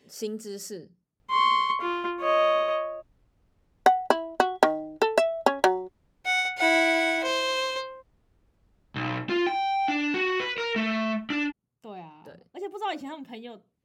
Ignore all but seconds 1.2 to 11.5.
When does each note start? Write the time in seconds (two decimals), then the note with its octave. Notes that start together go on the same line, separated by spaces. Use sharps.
1.31 C6 C#6
1.81 F4
2.20 C#5 D#5
3.86 F#5
4.10 E4
4.40 F#4
4.63 D#3
5.02 A4
5.18 E5
5.46 C#4
5.64 F#3
6.26 F#5
6.58 E4 F#5
7.23 C5
8.96 B1
9.30 F4
9.47 G5
9.88 D4
10.14 F#4
10.40 B4
10.58 A#4
10.76 A3
11.30 D4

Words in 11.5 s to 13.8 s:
对啊，对，而且不知道以前他们朋友